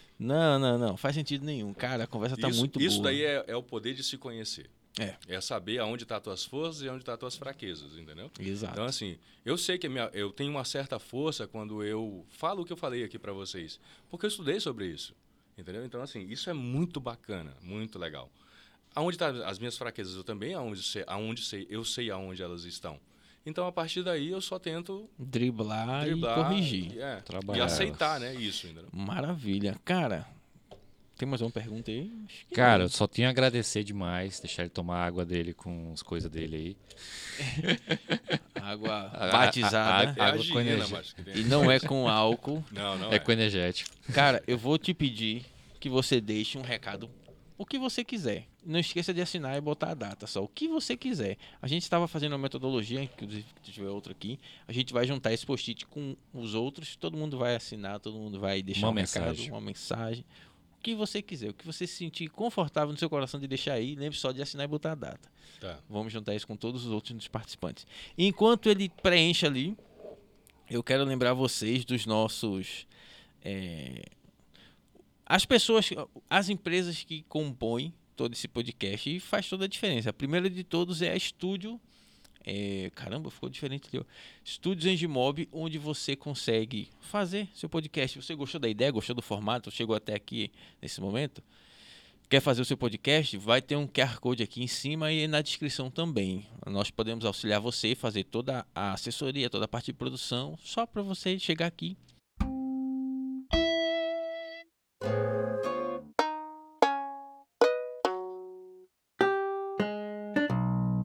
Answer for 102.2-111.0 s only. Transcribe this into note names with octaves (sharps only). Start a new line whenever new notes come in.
C4
E4 E5
A2 B3 G#4 B4 C5
D2 B3 F4 C#5
D#4
C#4
B4 D#5
F#3
G4
G#3
D4
B1